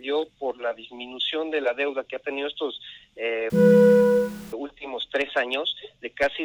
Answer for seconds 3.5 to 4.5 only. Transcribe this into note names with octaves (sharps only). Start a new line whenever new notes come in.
F3 G#3 B4